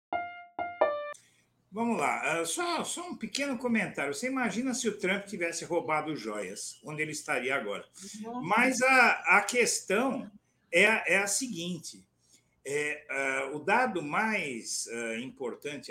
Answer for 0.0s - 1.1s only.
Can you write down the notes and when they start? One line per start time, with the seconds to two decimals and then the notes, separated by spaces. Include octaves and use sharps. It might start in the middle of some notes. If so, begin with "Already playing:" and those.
0.13 F5
0.59 F5
0.81 D5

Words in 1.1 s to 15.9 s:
Vamos lá, ah, só, só um pequeno comentário. Você imagina se o Trump tivesse roubado joias, onde ele estaria agora? Uhum. Mas a, a questão é, é a seguinte: é, uh, o dado mais uh, importante